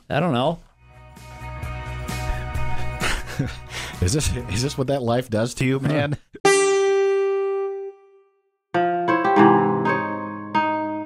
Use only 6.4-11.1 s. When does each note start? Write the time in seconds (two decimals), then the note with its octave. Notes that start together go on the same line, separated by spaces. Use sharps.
6.45 G4
8.74 F3
9.08 E4 C5 C#5
9.24 G4
9.36 G#2 C3 E3
9.85 D#4 C5 C#5
10.55 D#4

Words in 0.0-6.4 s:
I don't know. Is this is this what that life does to you, man?